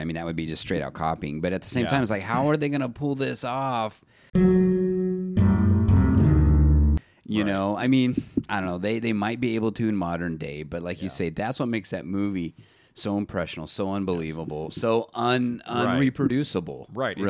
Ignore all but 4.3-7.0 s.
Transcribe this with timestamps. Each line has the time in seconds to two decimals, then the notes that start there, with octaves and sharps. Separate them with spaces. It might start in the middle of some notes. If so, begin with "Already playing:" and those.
4.35 F#3
5.37 F#2 A2 G3
5.88 F#2 A2 C3
6.18 D2 D#3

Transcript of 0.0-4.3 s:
I mean, that would be just straight out copying. But at the same Yeah. time, it's like, how are they going to pull this off?